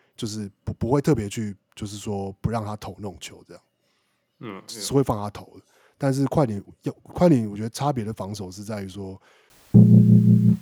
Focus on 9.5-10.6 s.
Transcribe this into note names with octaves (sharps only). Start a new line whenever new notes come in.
A#2 F3 G#3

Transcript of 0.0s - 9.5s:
就是不不会特别去就是说不让他投那种球这样，嗯，是会放他投的。但是快艇要快艇，我觉得差别的防守是在于说